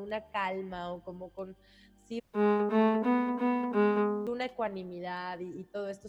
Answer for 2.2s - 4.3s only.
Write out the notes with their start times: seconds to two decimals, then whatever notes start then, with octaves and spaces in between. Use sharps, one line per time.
2.36 G#3
2.71 A3
3.04 B3
3.39 B3
3.74 G#3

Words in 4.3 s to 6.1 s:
una ecuanimidad y todo esto,